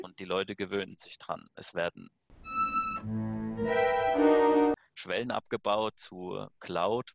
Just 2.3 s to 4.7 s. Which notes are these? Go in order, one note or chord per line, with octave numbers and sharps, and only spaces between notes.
E6
A1 A2
A#4 B4 E5 G5
D4 D#4 F#4 A#4